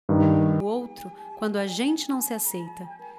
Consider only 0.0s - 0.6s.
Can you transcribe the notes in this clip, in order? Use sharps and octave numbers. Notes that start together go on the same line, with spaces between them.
G2 D#3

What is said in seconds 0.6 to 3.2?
outro quando a gente não se aceita.